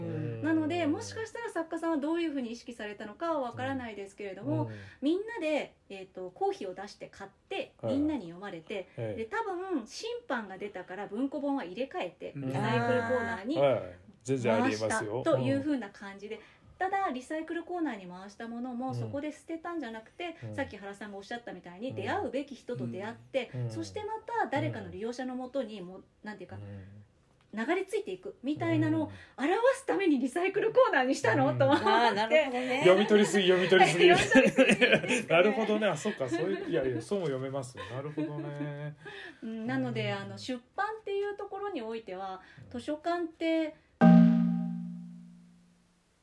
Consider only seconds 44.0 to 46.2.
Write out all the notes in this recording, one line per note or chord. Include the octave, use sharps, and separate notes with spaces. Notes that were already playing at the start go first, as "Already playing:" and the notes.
F3 A#3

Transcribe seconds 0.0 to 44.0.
うん。なのでもしかしたら作家さんはどういうふうに意識されたのかはわからないですけれども、みんなで、えー、と公費を出して買ってはい。みんなに読まれて、ええ。で多分審判が出たから文庫本は入れ替えてうん。リサイクルコーナーに回したというふうな感じで。ただリサイクルコーナーに回したものもうん。そこで捨てたんじゃなくて、うん。さっき原さんがおっしゃったみたいにうん。出会うべき人と出会って、うん。そしてまた誰かの利用者のもとにもなんていうかうん流れ着いていくみたいなのを表すためにリサイクルコーナーにしたの、うん。と思って。ああなるほどね。読み取りすぎ読み取りすぎ。なるほどね。あそっか。そういういやいやそうも読めますなるほどね。うん。なのであの出版っていうところにおいては図書館って